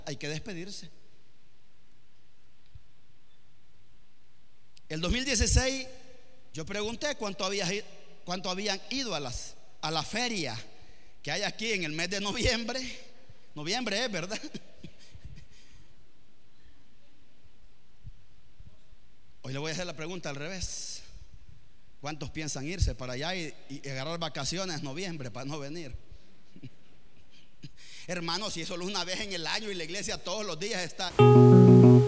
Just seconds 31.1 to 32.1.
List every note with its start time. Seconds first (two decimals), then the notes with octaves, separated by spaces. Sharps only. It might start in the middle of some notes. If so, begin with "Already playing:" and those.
31.19 B2 G#4
31.35 B2
31.52 F#3
31.68 B2
31.84 B2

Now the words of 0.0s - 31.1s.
Hay que despedirse. El 2016 yo pregunté cuánto, había, cuánto habían ido a, las, a la feria que hay aquí en el mes de noviembre. Noviembre es, ¿verdad? Hoy le voy a hacer la pregunta al revés. ¿Cuántos piensan irse para allá y, agarrar vacaciones en noviembre para no venir? Hermanos, si es una vez en el año y la iglesia todos los días está